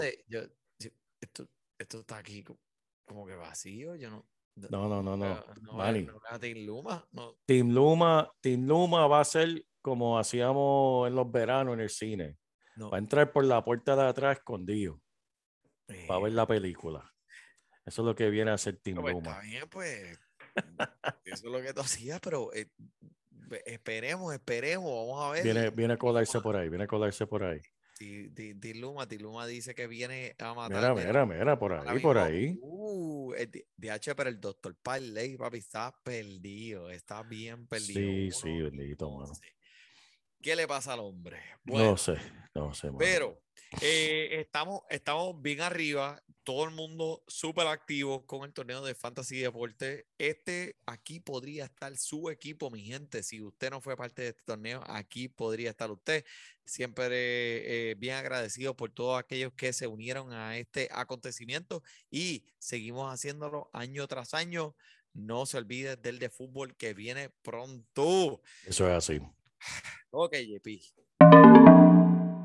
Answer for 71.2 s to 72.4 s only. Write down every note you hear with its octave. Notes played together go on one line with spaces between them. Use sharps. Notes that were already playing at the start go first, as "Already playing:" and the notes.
E3
C#4
A#3
C4
F3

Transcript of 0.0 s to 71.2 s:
espérate, yo- yo- esto, esto está aquí co- como que vacío, yo no. No, no, no, no. no, Manny. no a Team Luma, no. Team Luma, Team Luma va a ser como hacíamos en los veranos en el cine. no. Va a entrar por la puerta de atrás escondido para ver Eh, la película. Eso es lo que viene a hacer Team pues, Luma. está bien, pues. Eso es lo que tú hacías, pero eh, esperemos, esperemos, vamos a ver. Viene, viene a colarse por ahí, viene a colarse por ahí. Tiluma, Tiluma dice que viene a matar. Mira, mira, mira, por ahí, por ahí. Uh, el D- DH, pero el doctor Parley, papi, está perdido, está bien perdido. Sí, sí, bendito, no mano. ¿Qué le pasa al hombre? Bueno, No sé, no sé, mano. pero eh, estamos, estamos bien arriba, todo el mundo súper activo con el torneo de Fantasy Deporte. Este aquí podría estar su equipo, mi gente. Si usted no fue parte de este torneo, aquí podría estar usted. Siempre eh, bien agradecido por todos aquellos que se unieron a este acontecimiento y seguimos haciéndolo año tras año. No se olvide del de fútbol que viene pronto. Eso es así. Ok, JP.